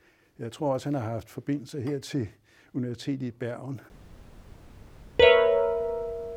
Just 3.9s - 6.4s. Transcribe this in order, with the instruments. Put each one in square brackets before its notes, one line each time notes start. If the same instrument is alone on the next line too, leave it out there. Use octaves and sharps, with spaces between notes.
[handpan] A#4 E5 [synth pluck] B4 C#5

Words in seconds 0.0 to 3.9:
Jeg tror også, han har haft forbindelse her til Universitetet i Bergen.